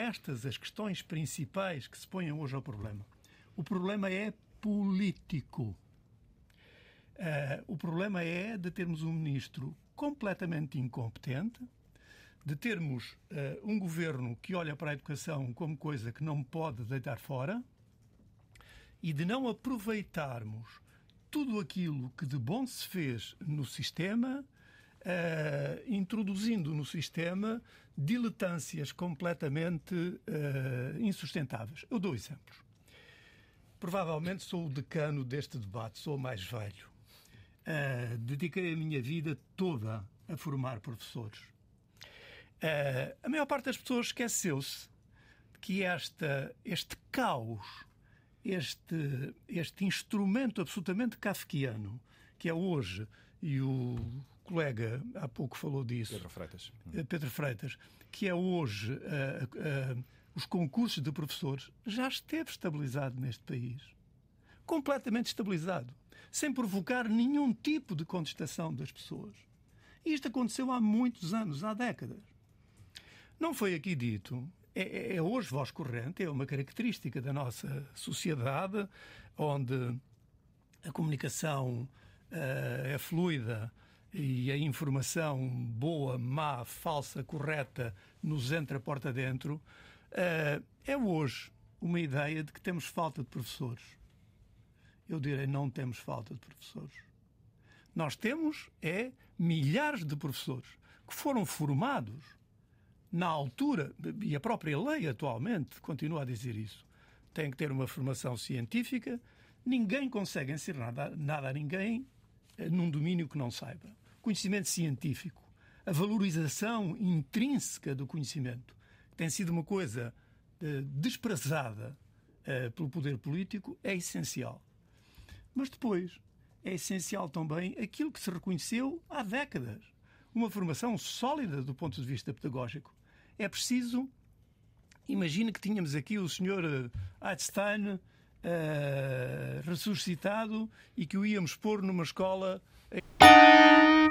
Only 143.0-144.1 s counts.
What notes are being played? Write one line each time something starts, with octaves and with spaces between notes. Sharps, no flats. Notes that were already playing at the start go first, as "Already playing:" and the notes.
D4 D#4 F#5 D#6 A#6 D7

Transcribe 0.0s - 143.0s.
estas as questões principais que se põem hoje ao problema. O problema é político. Uh, o problema é de termos um ministro completamente incompetente, de termos uh, um governo que olha para a educação como coisa que não pode deitar fora e de não aproveitarmos tudo aquilo que de bom se fez no sistema Uh, introduzindo no sistema diletâncias completamente uh, insustentáveis. Eu dou exemplos. Provavelmente sou o decano deste debate, sou o mais velho. Uh, dediquei a minha vida toda a formar professores. a maior parte das pessoas esqueceu-se que esta, este caos, este, este instrumento absolutamente kafkiano, que é hoje, e o colega há pouco falou disso. Pedro Freitas. Eh, Pedro Freitas, que é hoje uh, uh, os concursos de professores, já esteve estabilizado neste país. Completamente estabilizado. Sem provocar nenhum tipo de contestação das pessoas. E isto aconteceu há muitos anos, há décadas. Não foi aqui dito. É, é, é hoje voz corrente, é uma característica da nossa sociedade, onde a comunicação uh, é fluida, e a informação boa, má, falsa, correta nos entra porta dentro, eh, é hoje uma ideia de que temos falta de professores. Eu direi, não temos falta de professores. Nós temos é milhares de professores que foram formados na altura, e a própria lei atualmente continua a dizer isso, tem que ter uma formação científica. Ninguém consegue ensinar nada, nada a ninguém eh, num domínio que não saiba conhecimento científico, a valorização intrínseca do conhecimento, que tem sido uma coisa eh, desprezada eh, pelo poder político, é essencial. Mas depois é essencial também aquilo que se reconheceu há décadas. Uma formação sólida do ponto de vista pedagógico. É preciso Imagine que tínhamos aqui o senhor Einstein uh, ressuscitado e que o íamos pôr numa escola a